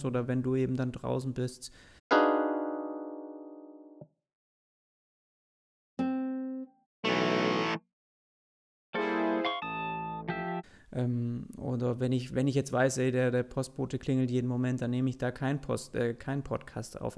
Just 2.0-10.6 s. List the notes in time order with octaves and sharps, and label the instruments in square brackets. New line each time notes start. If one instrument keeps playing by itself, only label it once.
[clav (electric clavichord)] D4 D#4 F#4 G#4 B4 F5
[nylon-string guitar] C4
[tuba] B1 [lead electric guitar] E3 A3
[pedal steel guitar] G3 A#3 A4 [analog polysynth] E4 G#4 C5
[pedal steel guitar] F5 C6 C#6
[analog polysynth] A1 [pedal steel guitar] A5 D#6
[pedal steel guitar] F3 G4 E5